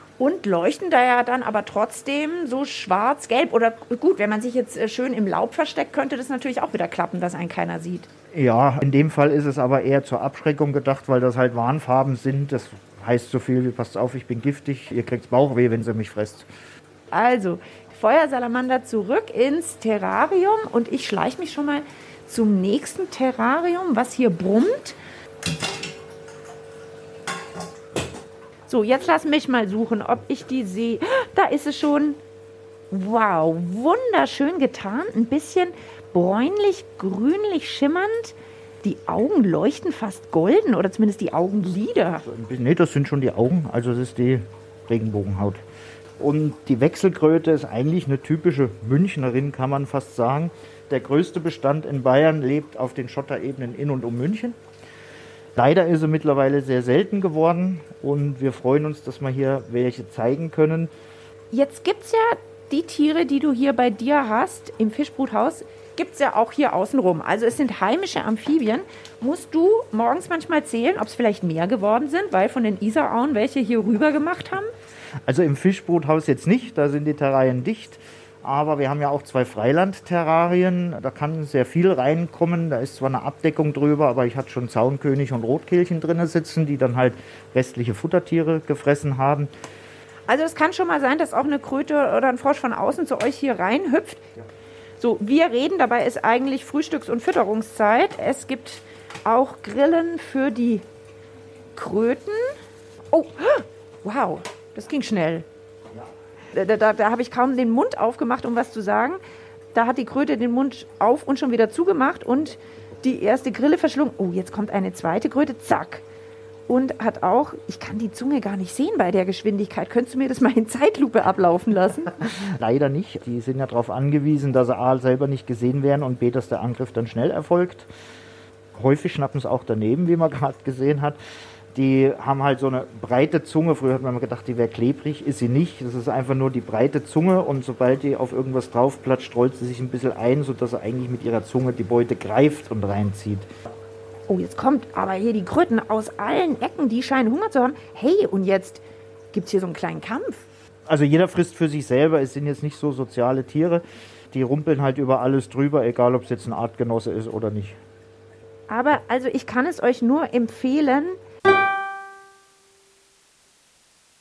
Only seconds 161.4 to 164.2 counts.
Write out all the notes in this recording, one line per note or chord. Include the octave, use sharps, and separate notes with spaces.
G4 G5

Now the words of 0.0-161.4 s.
Und leuchten da ja dann aber trotzdem so schwarz-gelb. Oder gut, wenn man sich jetzt äh, schön im Laub versteckt, könnte das natürlich auch wieder klappen, dass einen keiner sieht. Ja, in dem Fall ist es aber eher zur Abschreckung gedacht, weil das halt Warnfarben sind. Das heißt so viel wie, passt auf, ich bin giftig, ihr kriegt Bauchweh, wenn sie mich fresst. Also, Feuersalamander zurück ins Terrarium und ich schleiche mich schon mal zum nächsten Terrarium, was hier brummt. So, jetzt lass mich mal suchen, ob ich die sehe. Da ist es schon. Wow, wunderschön getan. Ein bisschen bräunlich, grünlich schimmernd. Die Augen leuchten fast golden oder zumindest die Augenlider. Ne, das sind schon die Augen, also das ist die Regenbogenhaut. Und die Wechselkröte ist eigentlich eine typische Münchnerin, kann man fast sagen. Der größte Bestand in Bayern lebt auf den Schotterebenen in und um München. Leider ist sie mittlerweile sehr selten geworden und wir freuen uns, dass wir hier welche zeigen können. Jetzt gibt es ja die Tiere, die du hier bei dir hast, im Fischbruthaus, gibt es ja auch hier außenrum. Also es sind heimische Amphibien. Musst du morgens manchmal zählen, ob es vielleicht mehr geworden sind, weil von den Isarauen welche hier rüber gemacht haben? Also im Fischbruthaus jetzt nicht, da sind die Terrarien dicht. Aber wir haben ja auch zwei Freilandterrarien, da kann sehr viel reinkommen. Da ist zwar eine Abdeckung drüber, aber ich hatte schon Zaunkönig und Rotkehlchen drinnen sitzen, die dann halt restliche Futtertiere gefressen haben. Also es kann schon mal sein, dass auch eine Kröte oder ein Frosch von außen zu euch hier reinhüpft. So, wir reden, dabei ist eigentlich Frühstücks- und Fütterungszeit. Es gibt auch Grillen für die Kröten. Oh, wow, das ging schnell. Da, da, da, habe ich kaum den Mund aufgemacht, um was zu sagen. Da hat die Kröte den Mund auf und schon wieder zugemacht und die erste Grille verschlungen. Oh, jetzt kommt eine zweite Kröte, zack. Und hat auch, ich kann die Zunge gar nicht sehen bei der Geschwindigkeit. Könntest du mir das mal in Zeitlupe ablaufen lassen? Leider nicht. Die sind ja darauf angewiesen, dass sie A selber nicht gesehen werden und B, dass der Angriff dann schnell erfolgt. Häufig schnappen sie auch daneben, wie man gerade gesehen hat. Die haben halt so eine breite Zunge. Früher hat man immer gedacht, die wäre klebrig. Ist sie nicht. Das ist einfach nur die breite Zunge. Und sobald die auf irgendwas draufplatscht, rollt sie sich ein bisschen ein, sodass sie eigentlich mit ihrer Zunge die Beute greift und reinzieht. Oh, jetzt kommt aber hier die Kröten aus allen Ecken, die scheinen Hunger zu haben. Hey, und jetzt gibt es hier so einen kleinen Kampf. Also jeder frisst für sich selber. Es sind jetzt nicht so soziale Tiere. Die rumpeln halt über alles drüber, egal ob es jetzt ein Artgenosse ist oder nicht. Aber also ich kann es euch nur empfehlen,